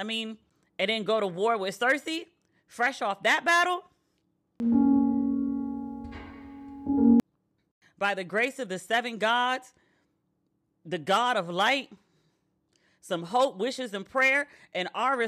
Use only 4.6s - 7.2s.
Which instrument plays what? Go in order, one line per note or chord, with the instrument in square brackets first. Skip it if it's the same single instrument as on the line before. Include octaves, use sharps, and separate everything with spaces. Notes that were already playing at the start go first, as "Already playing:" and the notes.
Already playing: [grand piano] A#3
C#4
C#4
A#3